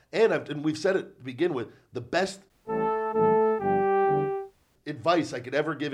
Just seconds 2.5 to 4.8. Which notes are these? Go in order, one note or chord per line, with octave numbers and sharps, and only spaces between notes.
A1 A2 E3 G3 A3 A4
A#1 A2 E3 G3 A3 A4
G1 G2 F3 G3 G4
E2 D3 G3